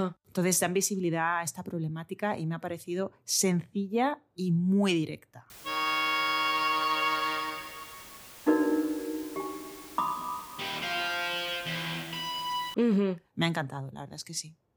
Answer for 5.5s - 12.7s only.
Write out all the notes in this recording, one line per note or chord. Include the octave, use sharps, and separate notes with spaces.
D#3 C#5
D4 D#4 F#4 A#4 B4 D5
G4 G#5
B5 C6 D6 D#6
D#2 G3
C5 F5
E2
B5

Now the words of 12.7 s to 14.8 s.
Me ha encantado, la verdad es que sí.